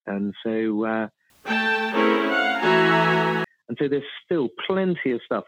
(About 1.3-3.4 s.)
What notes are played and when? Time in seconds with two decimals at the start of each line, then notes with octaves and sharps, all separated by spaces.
1.45 A3 G5 A5
1.93 A3 C4 C#4 E4 G#4 A#4
2.31 F5 F#5
2.59 E3 A3 F#4 E5 G#5 A#5